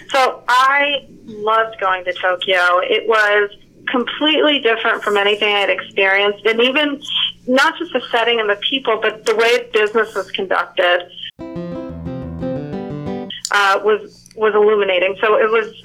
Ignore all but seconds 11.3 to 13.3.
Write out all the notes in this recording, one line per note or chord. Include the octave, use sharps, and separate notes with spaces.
C4 E4
F3
C4 E4
E2
C3 F3 C4
E2
C3 F3 C4
D3
G3 B3
D3
G3 B3